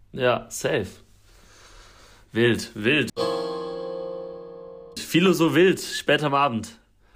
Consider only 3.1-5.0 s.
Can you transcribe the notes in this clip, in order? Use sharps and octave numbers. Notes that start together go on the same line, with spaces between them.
D#3 F3 C4 C#4 E4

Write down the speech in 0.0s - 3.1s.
Ja, safe. Wild, wild.